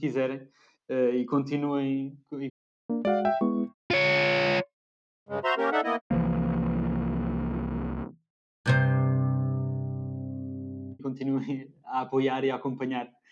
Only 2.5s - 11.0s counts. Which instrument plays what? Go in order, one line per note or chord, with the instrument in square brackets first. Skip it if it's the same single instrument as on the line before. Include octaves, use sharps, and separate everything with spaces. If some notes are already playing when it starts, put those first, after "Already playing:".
[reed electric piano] A#3 D4
[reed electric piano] G#3 F#4 F#5 [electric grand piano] D5 F5
[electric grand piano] E5 G5
[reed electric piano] G#3 B3 E4 [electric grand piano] C#6
[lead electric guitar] F4 C#5
[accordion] G2 C#3 G#3
F#4 C5 E5 A#5 C6
A#3 C#4 G4 A#4
D4 D#4 A4 E5 F#5
A#3 B3 E4 D#5
[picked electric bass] C2 E3 F3 A#3
[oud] G2 C3 C5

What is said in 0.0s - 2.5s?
quiserem, uh, e, continuem, e